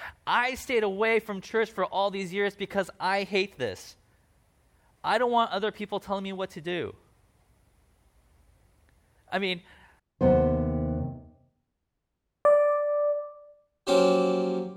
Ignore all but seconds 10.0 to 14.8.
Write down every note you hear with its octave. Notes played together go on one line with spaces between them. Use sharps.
D#2 C3 B3 C5
D5
F3 F#3 A#3 C#4 G4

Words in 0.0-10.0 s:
I stayed away from church for all these years because I hate this. I don't want other people telling me what to do. I mean,